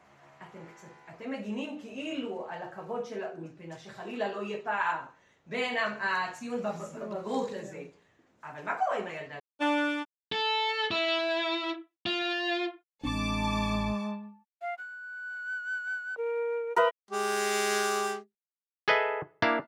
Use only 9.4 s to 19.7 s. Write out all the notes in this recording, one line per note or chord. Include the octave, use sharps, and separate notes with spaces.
D4
A4
E4
F4
A1 G#3 C4 D4 A5 D6
F5
F#6
A#4
A#4 B4 E5 D#6
G#3 G4
G#4 A4 B4 D#5 E5
A#3 D4 E4 F5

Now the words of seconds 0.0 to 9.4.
אתם קצת, אתם מגינים כאילו על הכבוד של האולפנה, שחלילה לא יהיה פער בין הציון בב- בבגרות לזה. אבל מה קורה עם הילדה?